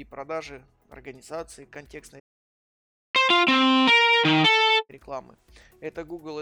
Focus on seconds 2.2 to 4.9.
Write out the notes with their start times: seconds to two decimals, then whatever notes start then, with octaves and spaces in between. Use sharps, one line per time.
3.16 C5
3.30 F4
3.48 C4
3.87 A#4
4.25 D#3
4.44 A4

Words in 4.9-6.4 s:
рекламы. Это Google